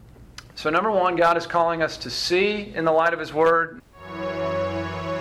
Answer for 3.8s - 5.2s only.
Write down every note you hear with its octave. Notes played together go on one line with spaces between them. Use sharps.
F#2 E3 C#5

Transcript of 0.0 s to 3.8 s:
So, number one, God is calling us to see in the light of His Word.